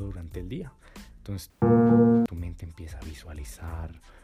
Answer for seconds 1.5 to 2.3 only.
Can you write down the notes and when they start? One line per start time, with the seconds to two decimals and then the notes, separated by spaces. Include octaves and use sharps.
1.62 A#2
1.89 A#2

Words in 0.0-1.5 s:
durante el día. Entonces